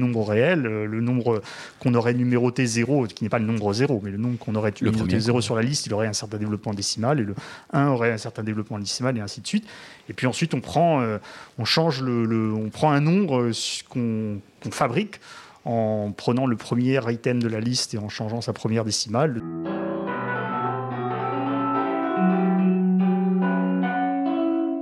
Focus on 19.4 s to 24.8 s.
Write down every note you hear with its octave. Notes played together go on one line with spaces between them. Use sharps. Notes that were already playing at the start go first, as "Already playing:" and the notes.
Already playing: E2
G3 C#5
B2 B4
B4
A4
B2 F#4
G4
B2 F#4
A4
G4
C#4
A4
E4 G4
F#4
F#3
G4
F#3
F#3 G4
C#4 B4
C#4 F#5
E4